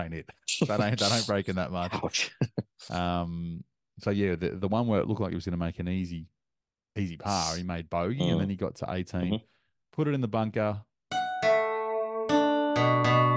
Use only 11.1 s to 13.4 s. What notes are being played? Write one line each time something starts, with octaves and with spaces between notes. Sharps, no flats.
F#5
A3
D4
B2
B2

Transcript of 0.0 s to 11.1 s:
ain't it. That ain't that ain't breaking that much." Um, so yeah, the the one where it looked like he was going to make an easy, easy par, he made bogey, and Mm. then he got to 18, Mhm. put it in the bunker.